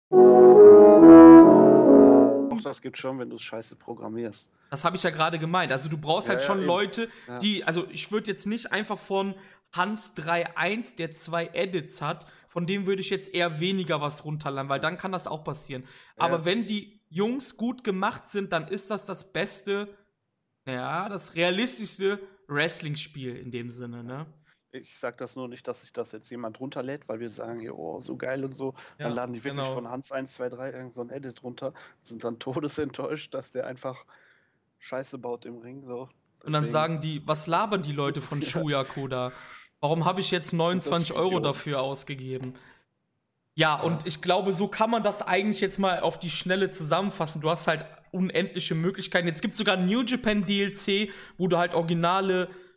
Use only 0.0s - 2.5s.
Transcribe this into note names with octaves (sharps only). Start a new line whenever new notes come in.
D#3 G#3 B3 F#4
A2 G#3 D#4 G#4
E3 B3 E4
C#3 F#3 A3 D#4
B2 A3 C#4 G#4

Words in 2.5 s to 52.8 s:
doch, das gibt schon, wenn du es scheiße programmierst. Das habe ich ja gerade gemeint. Also du brauchst Ja, halt ja, schon eben. Leute, Ja. die, also ich würde jetzt nicht einfach von Hans 3.1, der zwei Edits hat, von dem würde ich jetzt eher weniger was runterladen, weil dann kann das auch passieren. Ja, Aber wenn die Jungs gut gemacht sind, dann ist das das beste, naja, das realistischste Wrestling-Spiel in dem Sinne, ne? Ich sag das nur nicht, dass sich das jetzt jemand runterlädt, weil wir sagen, ja, oh, so geil und so. Ja, dann laden die wirklich genau. von Hans 1, 2, 3 irgend so ein Edit runter, sind dann todesenttäuscht, dass der einfach Scheiße baut im Ring. So. Und dann Deswegen- sagen die, was labern die Leute von Ja. Shuyaku da? Warum habe ich jetzt 29 Euro dafür ausgegeben? Ja, und ich glaube, so kann man das eigentlich jetzt mal auf die Schnelle zusammenfassen. Du hast halt unendliche Möglichkeiten. Jetzt gibt es sogar New Japan DLC, wo du halt Originale